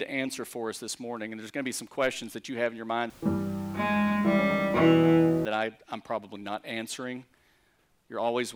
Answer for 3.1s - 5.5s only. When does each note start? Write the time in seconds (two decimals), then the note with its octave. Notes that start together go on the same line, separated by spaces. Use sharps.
3.22 E3
3.26 G2 G3
3.76 G#3
4.24 E3 G3 E4
4.38 C#4
4.50 D#3 D#4
4.74 B2 E3 B3